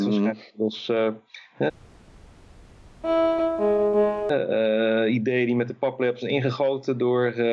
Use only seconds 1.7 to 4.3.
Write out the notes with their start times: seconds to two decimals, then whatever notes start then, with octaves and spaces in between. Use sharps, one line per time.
3.05 E4
3.59 G#3
3.94 G#3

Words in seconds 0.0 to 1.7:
Mm. Waarschijnlijk als